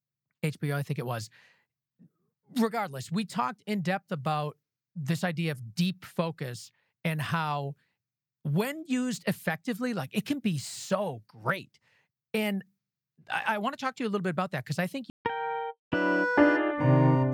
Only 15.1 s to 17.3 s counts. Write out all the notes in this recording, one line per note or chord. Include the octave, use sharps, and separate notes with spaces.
A#4 G5
F#3 D4 E4 B4
D4 D#4 F4 G#4
C3 D#3 A#5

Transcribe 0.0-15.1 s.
HBO, I think it was. Regardless, we talked in depth about this idea of deep focus and how when used effectively, like it can be so great. And I, I want to talk to you a little bit about that because I think